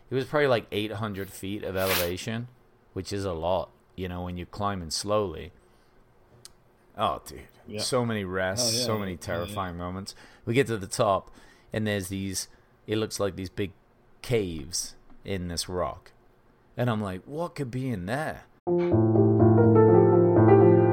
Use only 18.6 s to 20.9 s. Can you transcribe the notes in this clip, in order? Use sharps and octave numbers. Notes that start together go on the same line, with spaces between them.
F3
A2
A2 G4
A2 F4
A#4
A2
A4
F3
G4
F3
A2
G4
F3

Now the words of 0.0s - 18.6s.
It was probably like 800 feet of elevation, which is a lot. You know, when you're climbing slowly. Oh, dude, Yeah. so many rests, Oh, yeah, so many yeah, yeah. terrifying moments. We get to the top, and there's these. It looks like these big caves in this rock, and I'm like, what could be in there?